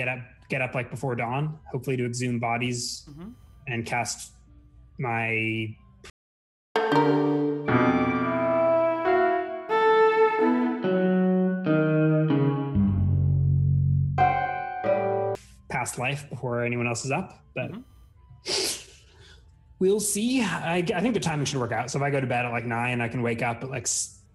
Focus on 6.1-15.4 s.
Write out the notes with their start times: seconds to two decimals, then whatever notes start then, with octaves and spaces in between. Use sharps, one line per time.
6.76 A3
6.92 D3 G4 A#4
7.68 F2 B2 D6
8.28 E4
9.05 F#4 F5
9.70 A4
10.38 B3 E4
10.84 F#3
11.66 D#3
12.30 C#3
12.75 G2
12.88 F#1
14.18 C5 F#5 G5
14.84 A2 G3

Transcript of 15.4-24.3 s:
past life before anyone else is up. But mm-hmm. we'll see. I, I think the timing should work out. So if I go to bed at like nine, I can wake up at like